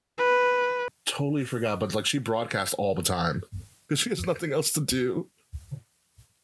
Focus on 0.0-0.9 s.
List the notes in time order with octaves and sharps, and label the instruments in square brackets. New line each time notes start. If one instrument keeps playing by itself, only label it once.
[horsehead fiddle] B4